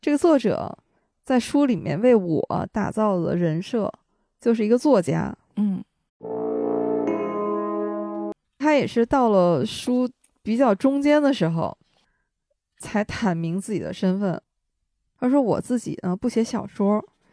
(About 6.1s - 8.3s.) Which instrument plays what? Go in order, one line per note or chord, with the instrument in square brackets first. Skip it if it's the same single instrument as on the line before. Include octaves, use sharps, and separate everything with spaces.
[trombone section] A#1 A4
[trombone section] G#3 [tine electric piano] E4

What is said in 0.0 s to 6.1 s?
这个作者在书里面为我打造的人设就是一个作家，嗯，